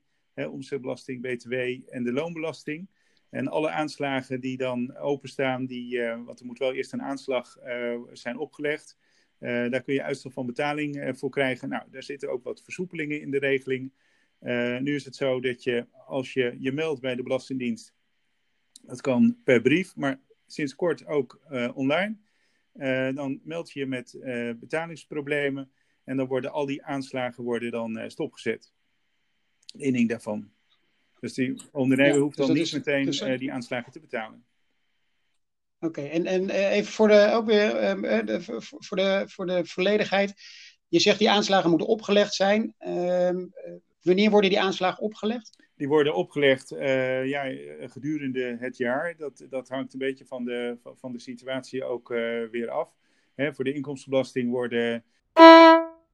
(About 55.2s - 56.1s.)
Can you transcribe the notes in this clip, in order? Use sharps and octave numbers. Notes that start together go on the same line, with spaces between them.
E4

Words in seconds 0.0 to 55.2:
hè, omzetbelasting, BTW en de loonbelasting. En alle aanslagen die dan openstaan, die, uh, want er moet wel eerst een aanslag uh, zijn opgelegd. Uh, daar kun je uitstel van betaling voor krijgen. Nou, daar zitten ook wat versoepelingen in de regeling. nu is het zo dat je, als je je meldt bij de Belastingdienst, dat kan per brief, maar sinds kort ook online. dan meld je je met betalingsproblemen en dan worden al die aanslagen worden dan stopgezet. Inning daarvan. Dus die ondernemer hoeft dus dan niet meteen dus, die aanslagen te betalen. Oké, en, en even voor de, ook weer ehm, voor, de, voor de volledigheid. Je zegt die aanslagen moeten opgelegd zijn. Ehm, wanneer worden die aanslagen opgelegd? Die worden opgelegd ja, gedurende het jaar. Dat, dat hangt een beetje van de, van de situatie ook weer af. Hè, voor de inkomstenbelasting worden